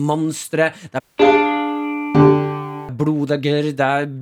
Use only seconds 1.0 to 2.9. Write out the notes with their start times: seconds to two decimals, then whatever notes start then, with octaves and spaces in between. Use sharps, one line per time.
1.19 D4 G#4 F5
2.15 D3 G4